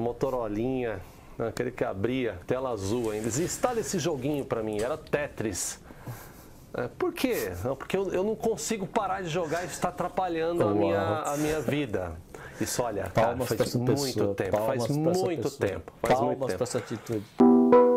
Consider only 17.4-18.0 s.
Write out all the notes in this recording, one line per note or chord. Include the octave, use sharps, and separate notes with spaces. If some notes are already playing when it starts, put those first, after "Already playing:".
Already playing: B3 E4 G4
B4